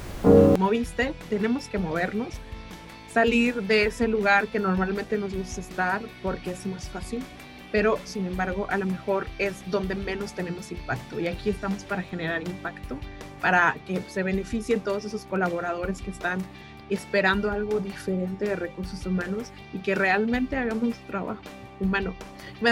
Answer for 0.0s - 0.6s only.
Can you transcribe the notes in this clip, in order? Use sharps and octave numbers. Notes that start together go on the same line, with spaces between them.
F#2 D#3 G#3 C#4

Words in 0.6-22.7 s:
moviste, tenemos que movernos, salir de ese lugar que normalmente nos gusta estar porque es más fácil pero sin embargo a lo mejor es donde menos tenemos impacto y aquí estamos para generar impacto, para que se beneficien todos esos colaboradores que están esperando algo diferente de recursos humanos y que realmente hagamos nuestro trabajo humano. Me